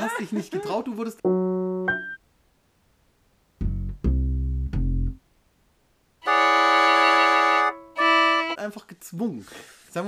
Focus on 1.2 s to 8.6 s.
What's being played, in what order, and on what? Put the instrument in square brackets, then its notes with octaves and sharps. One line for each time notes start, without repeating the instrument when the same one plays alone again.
[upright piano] F#3
G6
[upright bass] F#1 F#3
C2
F1
[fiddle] E4 C#5 [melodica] G#4 D5 F#5
[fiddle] E4 [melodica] D5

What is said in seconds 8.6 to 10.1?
einfach gezwungen. Sagen